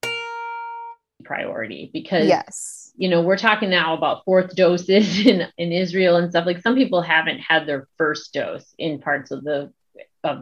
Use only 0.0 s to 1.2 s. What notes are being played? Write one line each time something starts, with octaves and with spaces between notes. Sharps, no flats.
A#4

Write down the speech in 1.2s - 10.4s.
priority, because yes you know, we're talking now about fourth doses in, in Israel and stuff. Like some people haven't had their first dose in parts of the of